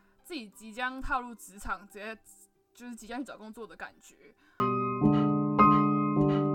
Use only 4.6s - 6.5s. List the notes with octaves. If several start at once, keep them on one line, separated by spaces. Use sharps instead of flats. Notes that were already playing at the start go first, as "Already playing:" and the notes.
Already playing: B2 G3 C6 D#6
D3 G#3
D3 G#3 C6 D#6
D3 G3